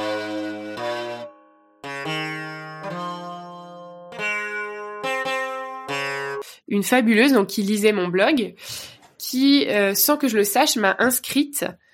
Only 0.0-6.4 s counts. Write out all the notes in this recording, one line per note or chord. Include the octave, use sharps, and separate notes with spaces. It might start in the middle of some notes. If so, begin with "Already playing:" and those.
Already playing: G#2
A#2
C#3
D#3
G3
F3
A#3
G#3
C4
C4
C#3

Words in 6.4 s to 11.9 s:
une fabuleuse donc qui lisait mon blog, qui, sans que je le sache, m'a inscrite